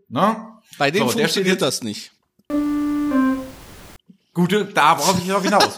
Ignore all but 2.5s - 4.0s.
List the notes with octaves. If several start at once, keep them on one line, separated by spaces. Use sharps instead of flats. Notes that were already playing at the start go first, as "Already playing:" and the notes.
Already playing: D4
C4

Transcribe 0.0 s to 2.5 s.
Ne? Bei dem so, funktioniert das nicht.